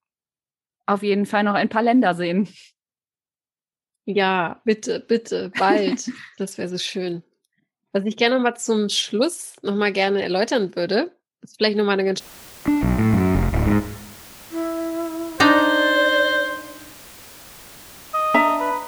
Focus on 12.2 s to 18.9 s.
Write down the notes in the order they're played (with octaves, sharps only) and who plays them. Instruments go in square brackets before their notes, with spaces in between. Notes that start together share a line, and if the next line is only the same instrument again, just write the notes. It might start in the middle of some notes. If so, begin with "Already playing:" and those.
[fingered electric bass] D4
B1
A2
F#2
F1
D1
G#2
[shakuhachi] E4
[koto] D4 D#4 A#5 [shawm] C5 [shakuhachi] D5
[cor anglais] D#5
[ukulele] D4 E5 A#5
[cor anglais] B4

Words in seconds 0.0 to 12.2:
auf jeden Fall noch ein paar Länder sehen. Ja, bitte, bitte, bald. das wäre so schön. Was ich gerne mal zum Schluss nochmal gerne erläutern würde, ist vielleicht nochmal eine ganz